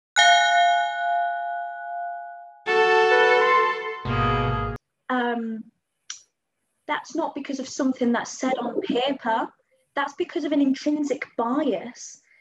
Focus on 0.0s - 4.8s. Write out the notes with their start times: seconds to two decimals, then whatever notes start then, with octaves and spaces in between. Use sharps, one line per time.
0.16 F5 G#5 F#6
2.67 F#4 A4 A5
3.11 B4
3.41 C6
4.05 G#1 G#2 B2 A#3 G#4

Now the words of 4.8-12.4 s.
um, that's not because of something that's said on paper. That's because of an intrinsic bias,